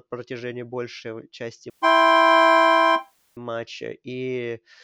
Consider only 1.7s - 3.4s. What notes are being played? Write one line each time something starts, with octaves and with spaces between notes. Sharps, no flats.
E4 G5 C6